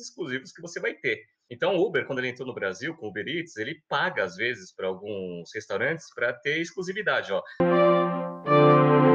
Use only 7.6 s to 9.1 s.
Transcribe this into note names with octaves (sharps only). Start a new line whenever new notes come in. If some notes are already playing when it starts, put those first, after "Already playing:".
Already playing: F3 C4
D5
D3 F3 C4 D5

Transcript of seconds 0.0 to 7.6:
exclusivos que você vai ter. Então, o Uber, quando ele entrou no Brasil com o Uber Eats, ele paga, às vezes, para alguns restaurantes para ter exclusividade. Ó,